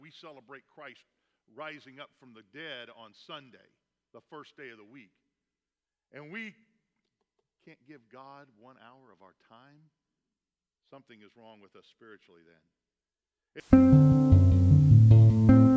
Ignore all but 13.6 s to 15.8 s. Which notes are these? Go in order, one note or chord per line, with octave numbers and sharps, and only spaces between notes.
F#2 C4
D3
D3
F#2
F#2
D3
A2
A2
A2
A2 C4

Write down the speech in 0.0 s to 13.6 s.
We celebrate Christ rising up from the dead on Sunday, the first day of the week. And we can't give God one hour of our time. Something is wrong with us spiritually then.